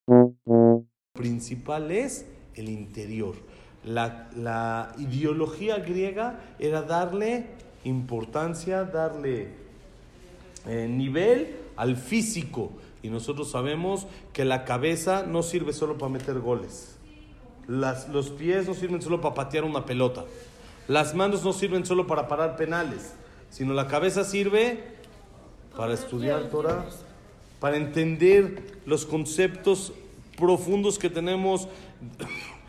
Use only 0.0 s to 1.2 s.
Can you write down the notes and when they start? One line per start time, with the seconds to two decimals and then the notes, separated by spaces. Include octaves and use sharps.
0.10 B2
0.49 A#2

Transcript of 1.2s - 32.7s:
principal es el interior. La, la ideología griega era darle importancia, darle eh, nivel al físico. Y nosotros sabemos que la cabeza no sirve solo para meter goles. Las- los pies no sirven solo para patear una pelota. Las manos no sirven solo para parar penales. Sino la cabeza sirve para estudiar Torah, para entender los conceptos profundos que tenemos